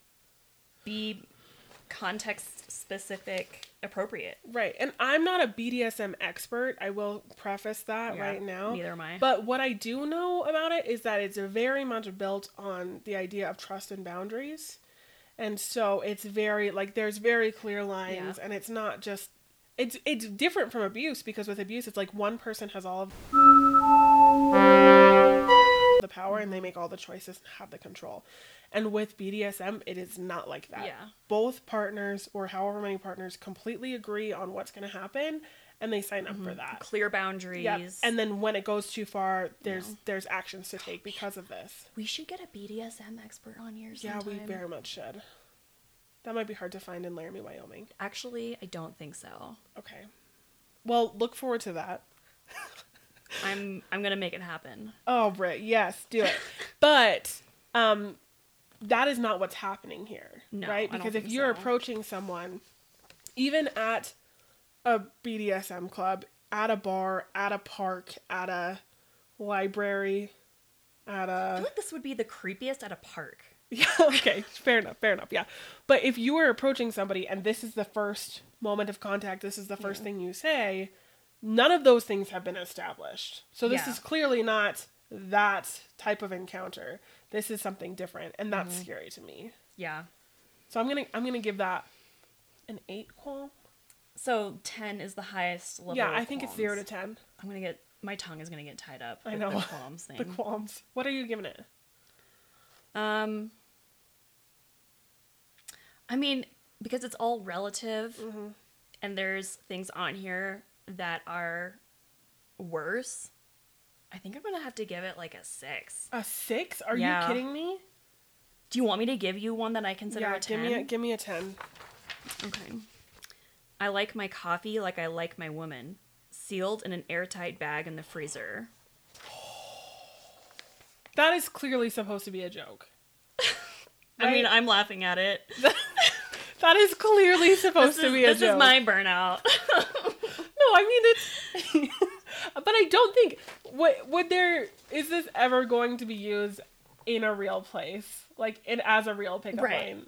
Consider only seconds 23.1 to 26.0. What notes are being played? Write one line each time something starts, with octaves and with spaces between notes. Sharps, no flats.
C#4 E6
A5
G3 C5
B4 B5